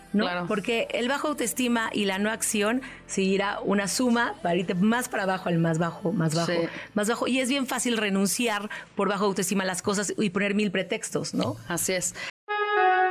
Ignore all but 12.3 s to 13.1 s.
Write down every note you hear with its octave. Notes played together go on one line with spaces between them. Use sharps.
G#4
G#4
F#4
F#4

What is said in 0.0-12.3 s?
¿No? Porque el bajo autoestima y la no acción seguirá una suma para irte más para abajo al más bajo, más bajo, más bajo. Y es bien fácil renunciar por bajo autoestima a las cosas y poner mil pretextos, ¿no? Así es.